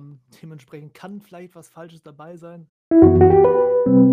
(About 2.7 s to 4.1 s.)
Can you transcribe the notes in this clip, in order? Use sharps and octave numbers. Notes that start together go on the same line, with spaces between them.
E4
F#2 E3 B3 F#4
F#4
G4
B4
C3 G3 C4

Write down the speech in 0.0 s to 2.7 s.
Ähm, dementsprechend kann vielleicht was Falsches dabei sein.